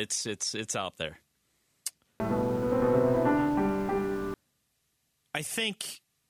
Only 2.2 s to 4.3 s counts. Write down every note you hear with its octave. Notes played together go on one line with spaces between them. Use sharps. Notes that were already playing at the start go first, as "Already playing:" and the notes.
Already playing: A2 G3 A3
B2 B3
B3
C4
B2 B3
C3 C4
E4
D3 D4
G3 G4
G3 G4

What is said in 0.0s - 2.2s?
It's it's it's out there.